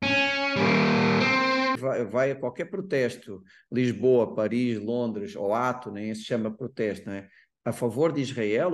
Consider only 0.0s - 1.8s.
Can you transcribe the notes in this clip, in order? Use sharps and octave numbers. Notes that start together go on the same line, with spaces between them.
C#4
G3 A#3
C4